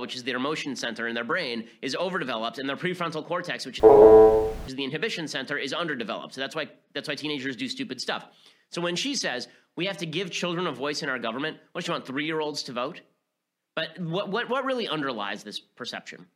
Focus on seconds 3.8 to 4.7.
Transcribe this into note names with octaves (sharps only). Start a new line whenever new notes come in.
A2
C#3
G#2
A2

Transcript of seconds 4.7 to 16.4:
is the inhibition center, is underdeveloped. So that's why that's why teenagers do stupid stuff. So when she says we have to give children a voice in our government, what do you want three year olds to vote? But what, what what really underlies this perception?